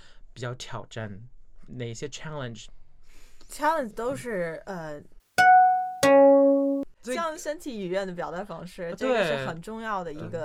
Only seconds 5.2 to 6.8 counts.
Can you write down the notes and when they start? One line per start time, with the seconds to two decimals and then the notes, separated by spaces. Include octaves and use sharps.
5.38 F#5
6.03 C#4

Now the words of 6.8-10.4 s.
像身体语言的表达方式，这个是很重要的一个。